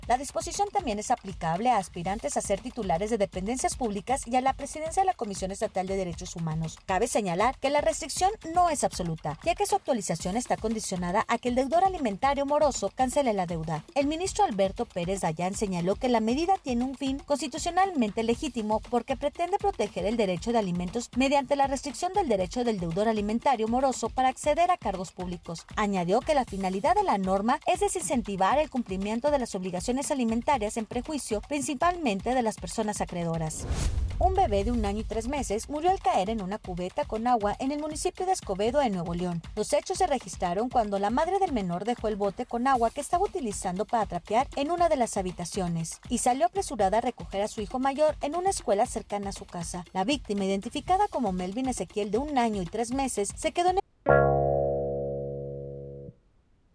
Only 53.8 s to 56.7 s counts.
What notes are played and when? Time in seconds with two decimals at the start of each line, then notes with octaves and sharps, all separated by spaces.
54.06 C#2 C#4